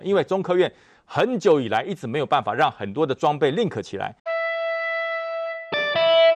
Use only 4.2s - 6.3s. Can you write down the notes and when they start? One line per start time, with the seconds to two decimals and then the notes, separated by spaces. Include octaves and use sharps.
4.26 E5
5.74 D5
5.96 E4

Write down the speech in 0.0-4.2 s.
因为中科院 很久以来一直没有办法让很多的装备 link 起来。